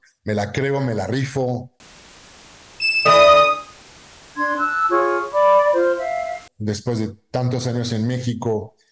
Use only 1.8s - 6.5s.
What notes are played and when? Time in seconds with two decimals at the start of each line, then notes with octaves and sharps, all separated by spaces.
2.80 E7
3.05 D3 E3 D#6
4.37 D4 C6 G#6
4.57 A5 E6 F#6
4.90 F4 G#4 C#5 C#6
5.33 D5 B5 D6
5.73 F4 C5
5.99 E5 F5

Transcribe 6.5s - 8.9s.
Después de tantos años en México,